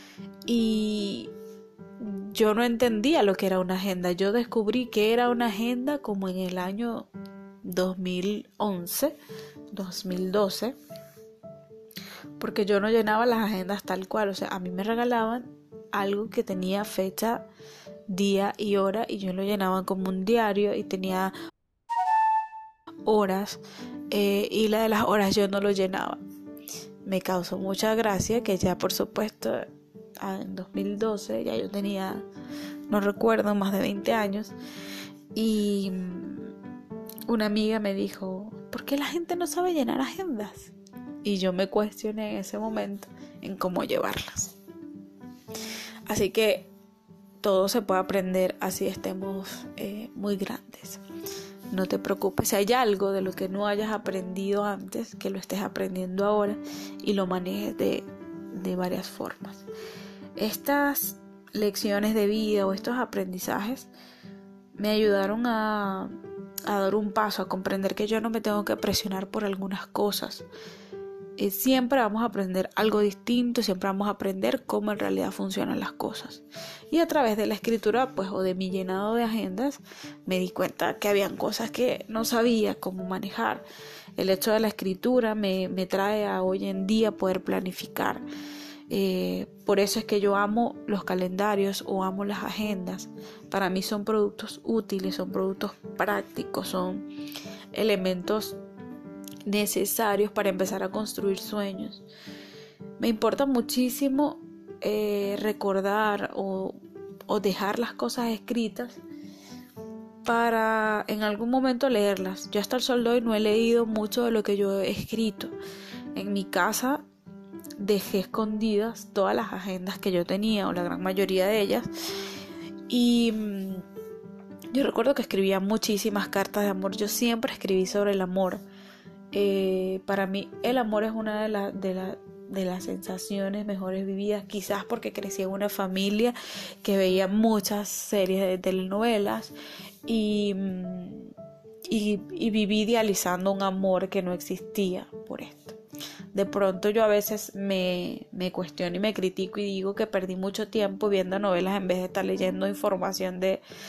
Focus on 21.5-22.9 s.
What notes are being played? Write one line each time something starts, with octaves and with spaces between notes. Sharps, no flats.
A#5
F#5
A5